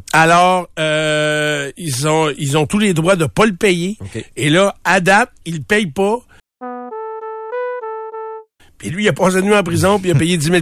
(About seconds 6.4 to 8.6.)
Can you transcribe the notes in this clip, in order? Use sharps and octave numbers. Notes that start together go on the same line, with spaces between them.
B3
A4
A4
B4
A4
A4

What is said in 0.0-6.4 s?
Alors, euh, ils ont ils ont tous les droits de pas le payer. OK. Et là, à date, ils le payent pas.